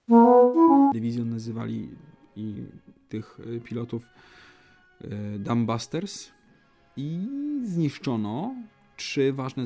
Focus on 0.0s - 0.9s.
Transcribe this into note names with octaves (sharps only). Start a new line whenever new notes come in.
A#3
B3
E4
C#4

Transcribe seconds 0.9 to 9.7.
dywizjon nazywali i tych y, pilotów y, Dumbusters i zniszczono trzy ważne